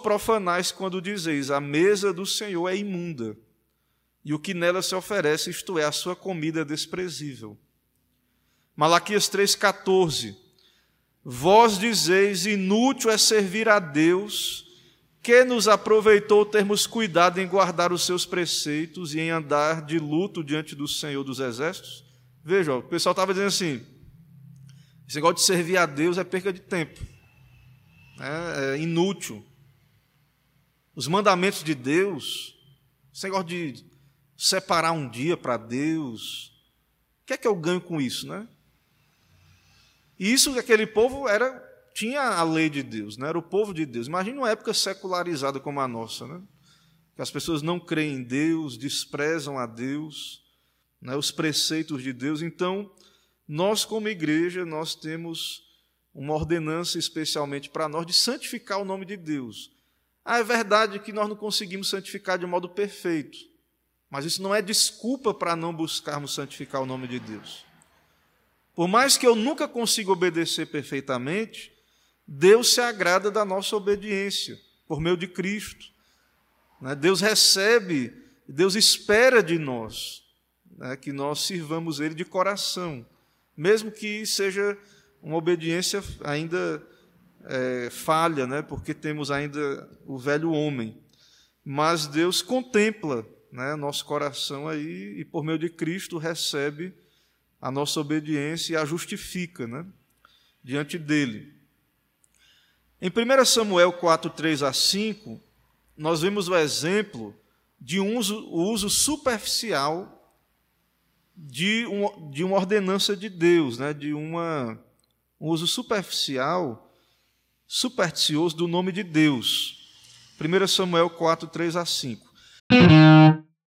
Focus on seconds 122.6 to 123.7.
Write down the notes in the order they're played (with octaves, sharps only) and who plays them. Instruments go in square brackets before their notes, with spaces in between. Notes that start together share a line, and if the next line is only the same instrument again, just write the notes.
[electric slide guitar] B3
F3
D#3